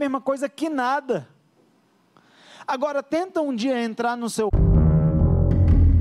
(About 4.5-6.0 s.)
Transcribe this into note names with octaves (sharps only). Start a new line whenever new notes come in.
G1 C3 E3
D#2
F1
F#1
E1 C#4